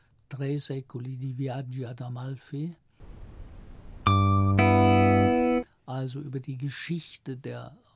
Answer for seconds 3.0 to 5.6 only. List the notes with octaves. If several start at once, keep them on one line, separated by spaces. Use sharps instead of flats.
G2 D6
B3 E4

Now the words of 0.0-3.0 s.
Tre secoli di viaggi ad Amalfi,